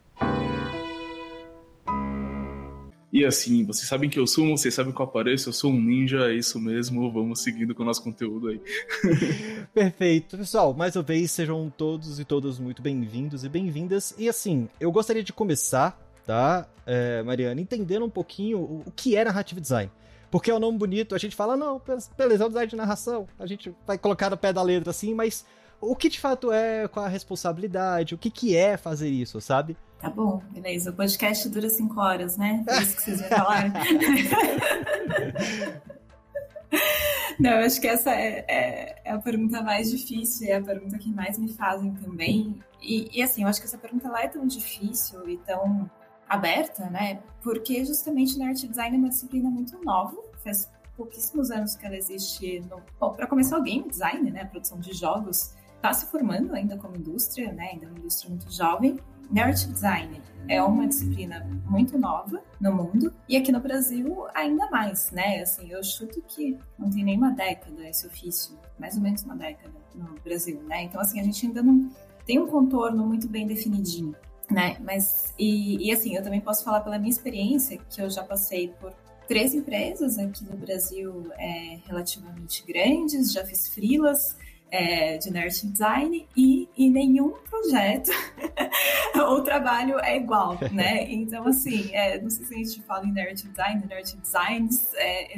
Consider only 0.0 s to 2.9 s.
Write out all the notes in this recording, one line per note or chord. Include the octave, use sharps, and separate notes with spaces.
D#2 G#2 C#3 B4
E4
C#2 B5 D#6